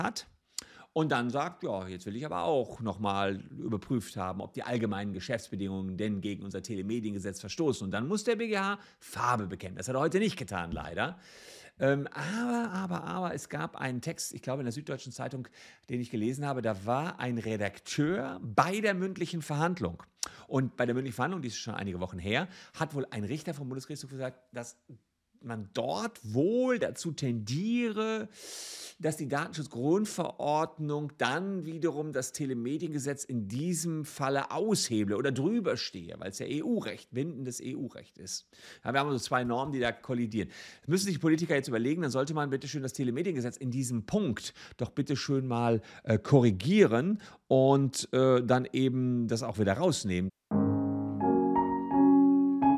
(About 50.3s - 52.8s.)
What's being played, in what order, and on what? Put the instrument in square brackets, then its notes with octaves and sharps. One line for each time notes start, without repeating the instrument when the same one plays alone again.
[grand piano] G#2 D#3 G#3 C#4
C#3 F#3 A#3 C#4 G#5
A#5
C#3 F#3 C#4 G#5
C#3 G#5